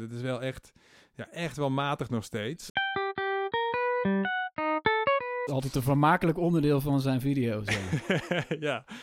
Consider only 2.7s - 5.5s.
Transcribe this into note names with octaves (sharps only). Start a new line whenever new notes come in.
G5
G4
G4
A#4
B4
G3
F#5
D#4
A4
C#5
B4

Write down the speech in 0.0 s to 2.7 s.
Dat is wel echt ja, echt wel matig nog steeds.